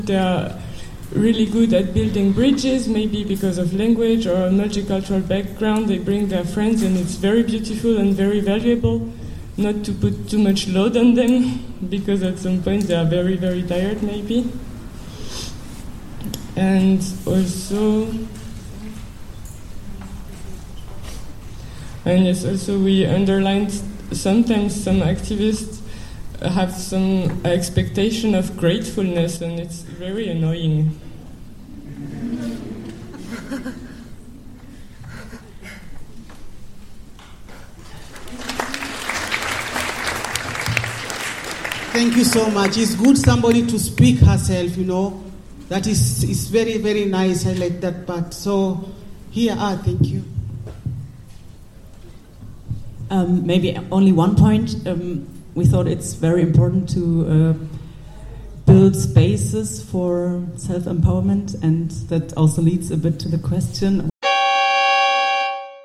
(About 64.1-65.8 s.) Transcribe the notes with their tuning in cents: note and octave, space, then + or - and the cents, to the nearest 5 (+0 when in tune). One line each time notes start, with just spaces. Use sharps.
C#5 +0 G5 +0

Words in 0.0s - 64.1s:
that are really good at building bridges, maybe because of language or a multicultural background. They bring their friends, and it's very beautiful and very valuable. Not to put too much load on them, because at some point they are very, very tired, maybe. And also, and yes, also we underlined sometimes some activists have some expectation of gratefulness, and it's very annoying. Thank you so much. It's good somebody to speak herself, you know. That is, is very, very nice. I like that part. So, here are, thank you. Um, maybe only one point. Um, we thought it's very important to uh, build spaces for self empowerment, and that also leads a bit to the question,